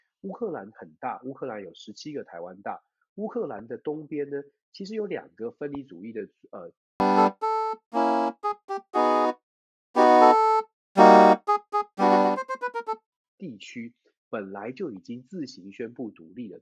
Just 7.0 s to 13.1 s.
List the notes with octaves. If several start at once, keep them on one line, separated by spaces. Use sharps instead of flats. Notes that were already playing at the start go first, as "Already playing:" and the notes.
Already playing: G3 B3 D4
A4
A4
A#3 C#4 E4
G#4
G4
B3 D#4 F#4 G#4
B3 D#4 F#4 G4
A4
G3 A#3 D#4 F#4
G#4
G#4
G3 B3 D4 F#4 G4
F#4
F#4
C5
C5
B4
A#4
A4